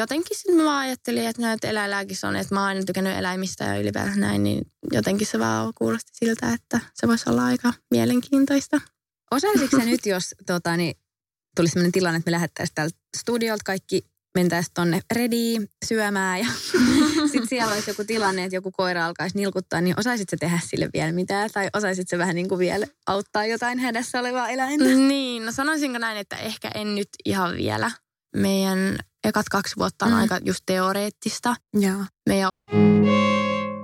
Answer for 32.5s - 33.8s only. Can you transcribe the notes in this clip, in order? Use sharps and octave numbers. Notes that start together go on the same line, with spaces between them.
G#2 E3 G#4
C5 C#5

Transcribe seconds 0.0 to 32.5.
jotenkin sitten mä vaan ajattelin, että näitä eläinlääkissä on, että mä oon aina tykännyt eläimistä ja ylipäätään näin, niin jotenkin se vaan kuulosti siltä, että se voisi olla aika mielenkiintoista. Osaisitko sä nyt, jos tota, niin, tulisi sellainen tilanne, että me lähettäisiin täältä studiolta kaikki mentäisiin tonne rediin syömään ja sitten siellä olisi joku tilanne, että joku koira alkaisi nilkuttaa, niin osaisit sä tehdä sille vielä mitään? Tai osaisit sä vähän niin kuin vielä auttaa jotain hädässä olevaa eläintä? Niin, no sanoisinko näin, että ehkä en nyt ihan vielä. Meidän ekat kaksi vuotta on Mm. aika just teoreettista. Joo. Meidän